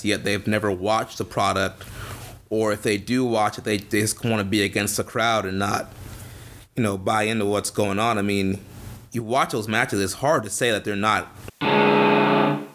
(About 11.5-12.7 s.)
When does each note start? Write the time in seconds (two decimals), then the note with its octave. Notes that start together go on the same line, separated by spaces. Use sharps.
11.62 D3 G#3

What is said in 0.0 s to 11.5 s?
yet they've never watched the product, or if they do watch it, they, they just want to be against the crowd and not, you know, buy into what's going on. I mean, you watch those matches, it's hard to say that they're not